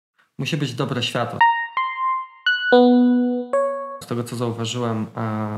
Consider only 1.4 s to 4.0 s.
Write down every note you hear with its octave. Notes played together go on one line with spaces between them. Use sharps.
A#5
C6
F#6
B3
C#5